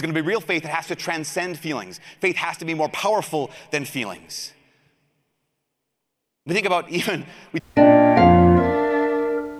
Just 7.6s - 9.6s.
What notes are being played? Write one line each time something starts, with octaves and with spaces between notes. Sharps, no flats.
A#2 C#4 D4 D#5 G5
F2 F3 F4 F5
D4 A#4 E5